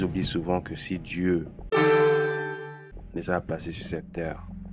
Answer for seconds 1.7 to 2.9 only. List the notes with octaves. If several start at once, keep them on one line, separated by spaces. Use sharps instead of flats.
D3 G4 A4